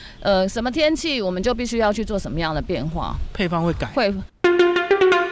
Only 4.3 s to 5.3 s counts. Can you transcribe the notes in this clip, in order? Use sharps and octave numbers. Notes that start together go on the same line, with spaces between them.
F4
F4
F4
G4
F#4
F4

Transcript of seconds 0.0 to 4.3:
呃，什么天气我们就必须要去做什么样的变化，配方会改，会